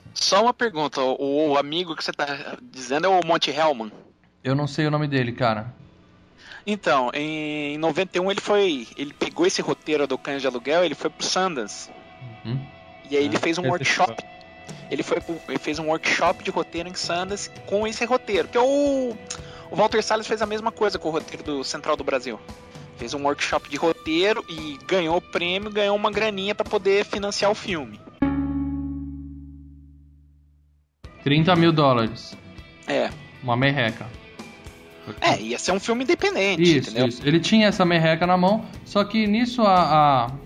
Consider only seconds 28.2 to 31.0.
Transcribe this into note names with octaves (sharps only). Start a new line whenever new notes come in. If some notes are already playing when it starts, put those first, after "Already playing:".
D2 C#4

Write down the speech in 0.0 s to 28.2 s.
Só uma pergunta, o, o amigo que você tá dizendo é o Monte Hellman? Eu não sei o nome dele, cara. Então, em 91 ele foi. Ele pegou esse roteiro do Cães de Aluguel, ele foi pro Sundance. Uhum. E aí ele fez um workshop. Ele, foi ele fez um workshop de roteiro em Sundance com esse roteiro. Que o. O Walter Salles fez a mesma coisa com o roteiro do Central do Brasil. Fez um workshop de roteiro e ganhou o prêmio, ganhou uma graninha pra poder financiar o filme.